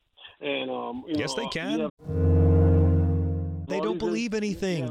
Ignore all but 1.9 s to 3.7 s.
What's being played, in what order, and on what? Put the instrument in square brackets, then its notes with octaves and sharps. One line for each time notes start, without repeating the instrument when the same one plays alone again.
[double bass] F2 D#3